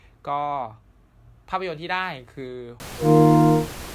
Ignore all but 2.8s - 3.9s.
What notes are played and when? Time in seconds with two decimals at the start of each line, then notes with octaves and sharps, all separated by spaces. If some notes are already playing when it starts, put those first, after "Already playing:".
3.00 D#3 A#3 F4 A#4